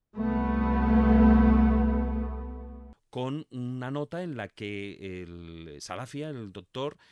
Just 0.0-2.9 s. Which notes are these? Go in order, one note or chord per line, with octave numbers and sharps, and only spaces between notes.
C2 A3 B3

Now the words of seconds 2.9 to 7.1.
con una nota en la que el Salafia, el doctor,